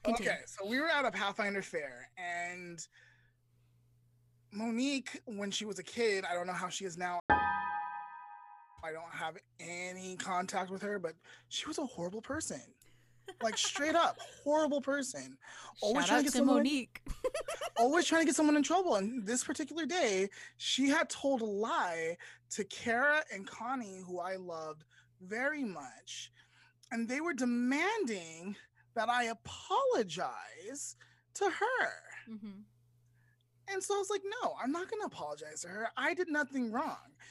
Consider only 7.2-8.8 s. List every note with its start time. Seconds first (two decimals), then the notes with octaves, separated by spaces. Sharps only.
7.30 G#5 A#5 B5 D#6 G6 A6